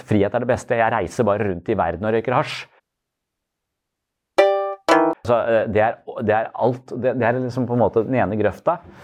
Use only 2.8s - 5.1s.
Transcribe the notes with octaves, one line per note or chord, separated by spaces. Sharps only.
G4 D5
D#3 E3